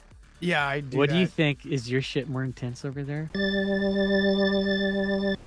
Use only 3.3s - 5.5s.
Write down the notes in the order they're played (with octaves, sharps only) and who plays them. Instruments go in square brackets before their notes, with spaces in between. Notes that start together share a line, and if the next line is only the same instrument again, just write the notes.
[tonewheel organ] G3 A6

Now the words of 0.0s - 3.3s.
Yeah, I do. what do you think? Is your shit more intense over there?